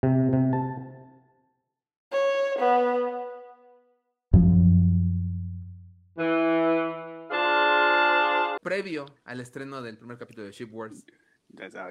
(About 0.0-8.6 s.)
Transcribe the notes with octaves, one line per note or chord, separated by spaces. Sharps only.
C3
C3
A5
C#5
B3
F#2 F3
E3
D4 F4 G#4 C5 F5 A5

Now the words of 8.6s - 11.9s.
previo al estreno del primer capítulo de Ship Wars. Ya,